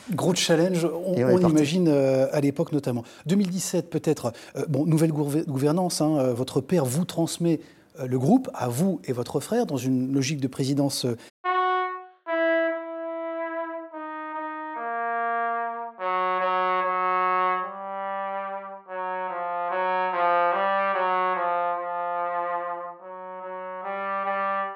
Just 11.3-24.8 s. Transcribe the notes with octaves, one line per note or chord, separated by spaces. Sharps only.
F#4
E4
E4
D#4
D#4
A#3
F#3
F#3
F#3
G3
F#3
F3
F#3
F3
G3
F#3
F3
F3
F#3
F#3
G3
G3